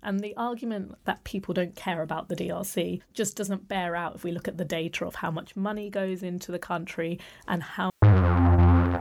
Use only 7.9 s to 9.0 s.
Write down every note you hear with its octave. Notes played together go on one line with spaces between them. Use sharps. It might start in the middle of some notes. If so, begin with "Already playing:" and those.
G#2
F#2
F2
F2